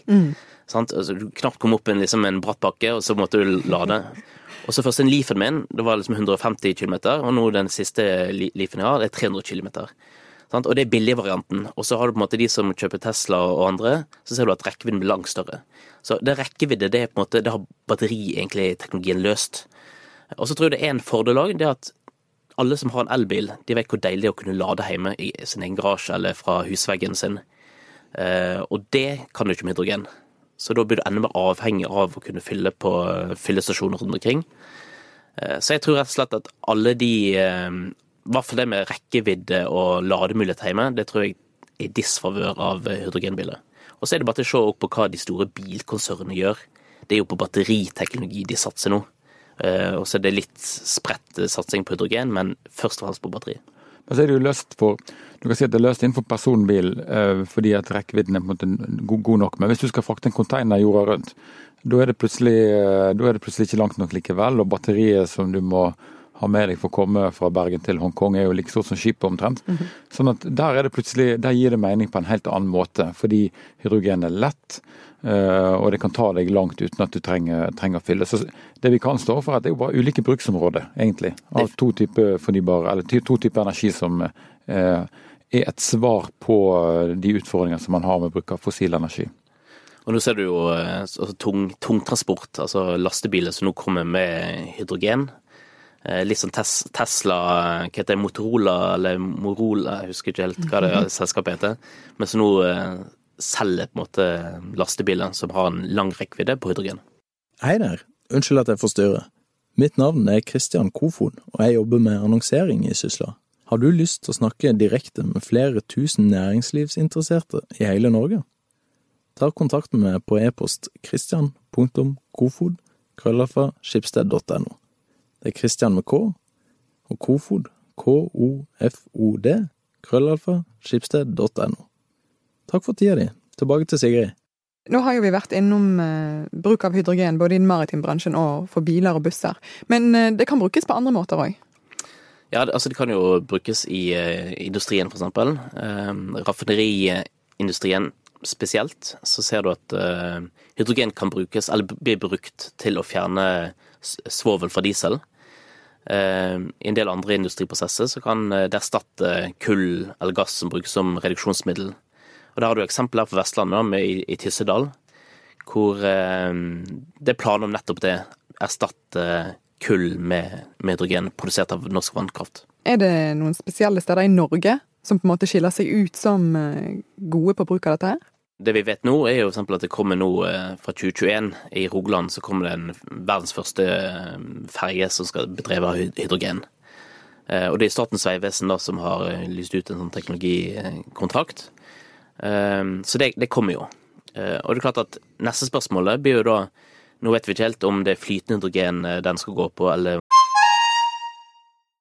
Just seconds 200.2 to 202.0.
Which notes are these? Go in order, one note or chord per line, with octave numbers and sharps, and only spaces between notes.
C6
G#5
A#5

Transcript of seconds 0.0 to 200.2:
Mm. Altså, du knapt kom opp en, liksom, en bratt bakke, og så måtte du lade. Og så først en Leafen min, det var liksom 150 km, og nå den siste Leafen jeg har, det er 300 km. Og det er billigvarianten. Og så har du på en måte de som kjøper Tesla og andre, så ser du at rekkevidden blir langt større. Så det rekkevidde, det er på en måte, det har batteri egentlig teknologien løst. Og så tror jeg det er en fordel òg, det at alle som har en elbil, de vet hvor deilig det er å kunne lade hjemme i sin egen garasje eller fra husveggen sin. Eh, og det kan du ikke med hydrogen. Så da blir du enda mer avhengig av å kunne fylle på eh, fyllestasjoner rundt omkring. Eh, så jeg tror rett og slett at alle de I hvert det med rekkevidde og lademulighet hjemme, det tror jeg er i disfavør av hydrogenbiler. Og så er det bare til å se på hva de store bilkonsernene gjør. Det er jo på batteriteknologi de satser nå. Og så er det litt spredt satsing på hydrogen, men først og fremst på batteri. Men så er det jo løst for du kan si at det er løst innenfor personbil eh, fordi at rekkevidden er på en måte god, nok. Men hvis du skal frakte en container jorda rundt, da er, eh, da er det plutselig ikke langt nok likevel. Og batteriet som du må ha med deg for å komme fra Bergen til Hongkong, er jo like stort som skipet omtrent. Mm -hmm. Sånn at der, er det plutselig, der gir det mening på en helt annen måte, fordi hydrogen er lett. Uh, og det kan ta deg langt uten at du trenger, trenger å fylle. Så det vi kan stå for, er at det er jo bare ulike bruksområder, egentlig. Av to typer fornybar, eller to typer energi som uh, er et svar på de utfordringene som man har med bruk av fossil energi. Og nå ser du jo altså, tung, tungtransport, altså lastebiler som nå kommer med hydrogen. Eh, litt sånn Tesla, hva heter det, Motorola eller Morola, jeg husker ikke helt hva det er, selskapet heter. Men som nå eh, selger på en måte lastebiler som har en lang rekkevidde på hydrogen. Hei der, unnskyld at jeg forstyrrer. Mitt navn er Kristian Kofon, og jeg jobber med annonsering i Sysla. Har du lyst til å snakke direkte med flere tusen næringslivsinteresserte i hele Norge? Ta kontakt med meg på e-post christian.kofod krøllafa skipsted.no. Det er Christian med K, og Kofod, K-O-F-O-D, krøllalfa, skipsted.no. Takk for tida di. Tilbake til Sigrid. Nå har jo vi vært innom eh, bruk av hydrogen både i den maritime bransjen og for biler og busser. Men eh, det kan brukes på andre måter òg? Ja, altså det kan jo brukes i eh, industrien, f.eks. Eh, raffineriindustrien spesielt, så ser du at eh, hydrogen kan brukes, eller blir brukt til å fjerne svovel fra diesel. Eh, I en del andre industriprosesser så kan eh, det erstatte kull eller gass som brukes som reduksjonsmiddel. Og Der har du eksempler på Vestlandet, i, i Tyssedal, hvor det er planer om nettopp det. Erstatte kull med hydrogen produsert av norsk vannkraft. Er det noen spesielle steder i Norge som på en måte skiller seg ut som gode på bruk av dette her? Det vi vet nå, er jo f.eks. at det kommer nå eh, fra 2021 i Rogaland så kommer det en verdens første eh, ferge som skal bedreve hydrogen. Eh, og det er Statens vegvesen da som har lyst ut en sånn teknologikontrakt. Så det, det kommer jo. Og det er klart at neste spørsmålet blir jo da Nå vet vi ikke helt om det er flytende hydrogen den skal gå på, eller